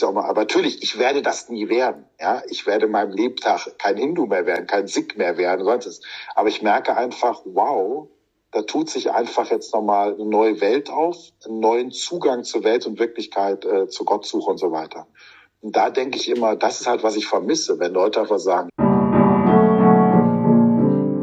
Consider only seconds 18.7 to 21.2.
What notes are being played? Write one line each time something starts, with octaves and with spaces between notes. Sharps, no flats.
F#1 E2 B2 G3
F#1 E2 B2 G3
B2 F#3 A3 C#4 F#4
B2 F#3 A3 C#4 F#4
A#2 F3 G#3
A#2 F3 G#3
D3 G3 C4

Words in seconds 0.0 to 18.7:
ja auch mal, aber natürlich, ich werde das nie werden, ja, ich werde in meinem Lebtag kein Hindu mehr werden, kein Sikh mehr werden, sonst aber ich merke einfach, wow, da tut sich einfach jetzt nochmal eine neue Welt auf, einen neuen Zugang zur Welt und Wirklichkeit, äh, zu Gottsuche und so weiter. Und da denke ich immer, das ist halt, was ich vermisse, wenn Leute einfach sagen,